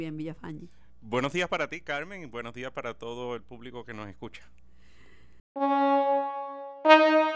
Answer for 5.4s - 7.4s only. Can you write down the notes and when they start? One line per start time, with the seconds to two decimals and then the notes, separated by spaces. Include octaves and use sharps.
5.57 C#4
6.86 D#4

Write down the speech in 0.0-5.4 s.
William Villafañe. Buenos días para ti, Carmen, y buenos días para todo el público que nos escucha.